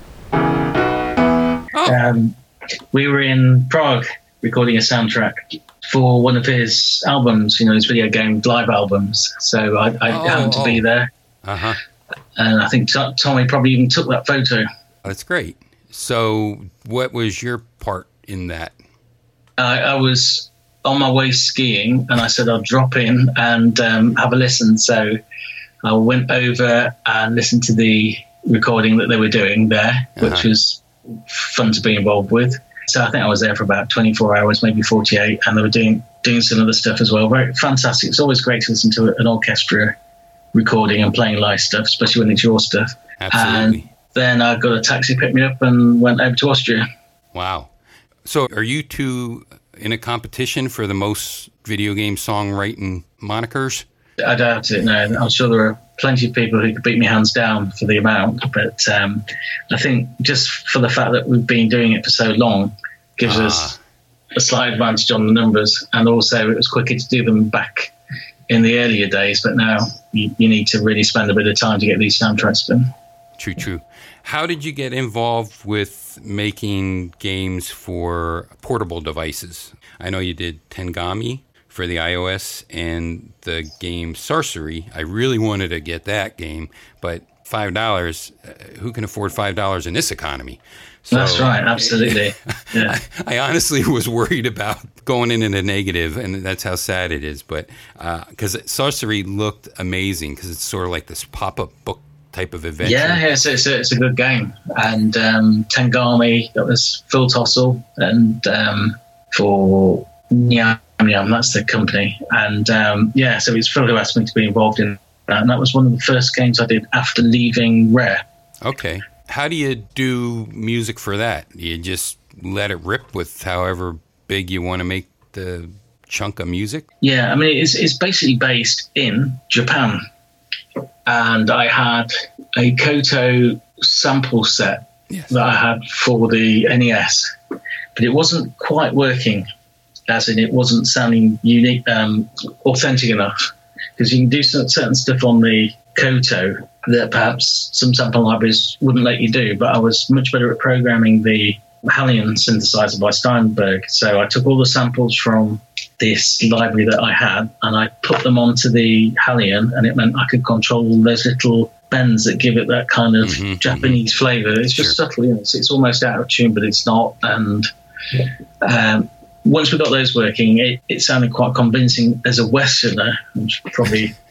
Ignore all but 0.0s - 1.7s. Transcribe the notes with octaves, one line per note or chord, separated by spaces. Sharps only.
E1 E2 C#3 E3
B1 B2 B3 F#4
E2 E3 B3 E4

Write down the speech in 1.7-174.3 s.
Oh. Um, we were in Prague recording a soundtrack for one of his albums, you know, his video game live albums. So I, I Oh, happened to oh. be there. Uh huh. And I think T- Tommy probably even took that photo. That's great. So, what was your part in that? I, I was on my way skiing and I said I'll drop in and um, have a listen. So I went over and listened to the recording that they were doing there, which Uh-huh. was fun to be involved with. So I think I was there for about 24 hours, maybe 48, and they were doing doing some other stuff as well. Very fantastic. It's always great to listen to an orchestra recording and playing live stuff, especially when it's your stuff. Absolutely. And then I got a taxi, picked me up, and went over to Austria. Wow. So, are you two in a competition for the most video game songwriting monikers? I doubt it. No, I'm sure there are plenty of people who could beat me hands down for the amount. But um, I think just for the fact that we've been doing it for so long gives Ah. us a slight advantage on the numbers. And also, it was quicker to do them back in the earlier days. But now you, you need to really spend a bit of time to get these soundtracks done. True, true. How did you get involved with making games for portable devices? I know you did Tengami for the iOS and the game Sorcery. I really wanted to get that game, but five dollars. Uh, who can afford five dollars in this economy? So, That's right. Absolutely. Yeah. I honestly was worried about going in in a negative, and that's how sad it is. But because Sorcery looked amazing, because it's sort of like this pop-up book type of adventure. Yeah, yeah, it's, it's, a, it's a good game. And um, Tengami, that was Phil Tossell, and um, for Nyam Nyam, that's the company. And um, yeah, so it's Phil who asked me to be involved in that. And that was one of the first games I did after leaving Rare. Okay. How do you do music for that? You just let it rip with however big you want to make the chunk of music? Yeah, I mean, it's, it's basically based in Japan. And I had a Koto sample set Yes. that I had for the NES, but it wasn't quite working, as in it wasn't sounding unique, um, authentic enough. Because you can do some, certain stuff on the Koto that perhaps some sample libraries wouldn't let you do, but I was much better at programming the Halion synthesizer by Steinberg. So I took all the samples from this library that I had and I put them onto the Halion, and it meant I could control those little bends that give it that kind of Mhm, Japanese flavor. It's just Sure. subtle, you know, it's, it's almost out of tune, but it's not. And um, once we got those working, it, it sounded quite convincing as a Westerner, which probably